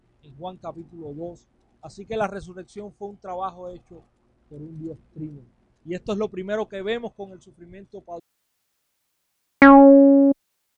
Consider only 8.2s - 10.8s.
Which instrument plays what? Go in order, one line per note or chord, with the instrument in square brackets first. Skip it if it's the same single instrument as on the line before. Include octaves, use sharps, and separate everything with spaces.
[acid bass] C#4